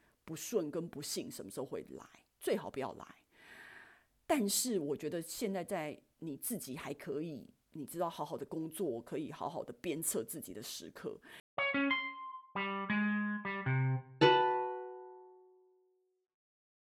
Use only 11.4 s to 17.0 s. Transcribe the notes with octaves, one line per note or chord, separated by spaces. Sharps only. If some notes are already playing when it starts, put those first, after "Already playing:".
C#5
C#4
C6
G3
G#3
G3
C3
F#4 B4 F#5 A5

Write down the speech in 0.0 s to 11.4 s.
不顺跟不幸什么时候会来，最好不要来。但是我觉得现在在你自己还可以。你知道，好好的工作可以好好的鞭策自己的时刻，